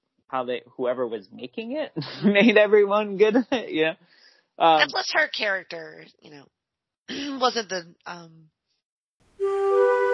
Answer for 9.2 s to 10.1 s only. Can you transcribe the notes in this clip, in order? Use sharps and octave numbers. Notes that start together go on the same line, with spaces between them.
G4
B4